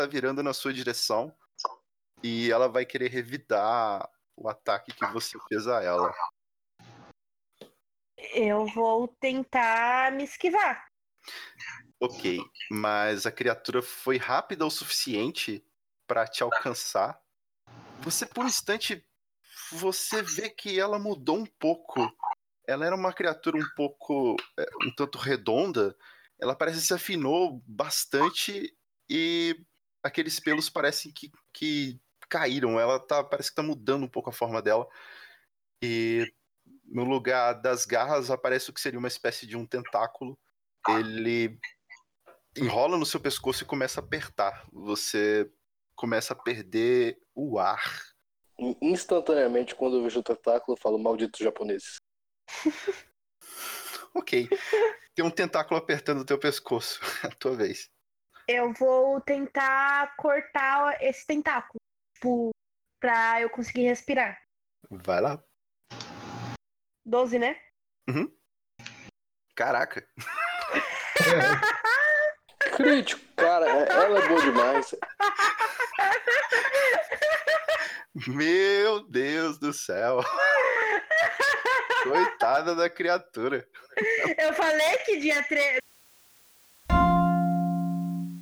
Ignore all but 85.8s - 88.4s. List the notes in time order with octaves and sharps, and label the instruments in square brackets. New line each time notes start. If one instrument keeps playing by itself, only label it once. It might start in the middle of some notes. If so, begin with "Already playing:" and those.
[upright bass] F3 C#4 [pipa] F4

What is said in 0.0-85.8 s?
virando na sua direção e ela vai querer revidar o ataque que você fez a ela. Eu vou tentar me esquivar. Ok, mas a criatura foi rápida o suficiente para te alcançar você por um instante você vê que ela mudou um pouco. Ela era uma criatura um pouco é, um tanto redonda. Ela parece se afinou bastante e aqueles pelos parecem que, que caíram. Ela tá parece que tá mudando um pouco a forma dela. E no lugar das garras aparece o que seria uma espécie de um tentáculo. Ele enrola no seu pescoço e começa a apertar. Você começa a perder o ar. Instantaneamente, quando eu vejo o tentáculo, eu falo maldito japoneses. ok. Tem um tentáculo apertando o teu pescoço. a tua vez. Eu vou tentar cortar esse tentáculo. Tipo, pra eu conseguir respirar. Vai lá. 12, né? Caraca. Crítico, cara, ela é boa demais. Meu Deus do céu. Coitada da criatura. Eu falei que dia tre...